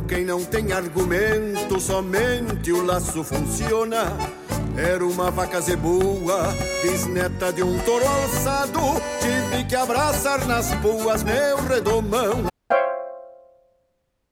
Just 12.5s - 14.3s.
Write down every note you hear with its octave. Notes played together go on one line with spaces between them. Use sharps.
C5 C#5 E5 F5 G5